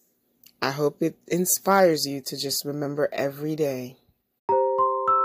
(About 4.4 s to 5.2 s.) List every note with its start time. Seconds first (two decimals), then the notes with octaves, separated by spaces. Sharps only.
4.49 G4 C5 A#5
4.78 C6
5.08 E6